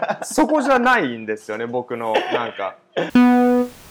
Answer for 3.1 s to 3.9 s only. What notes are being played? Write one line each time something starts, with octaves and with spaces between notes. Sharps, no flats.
B3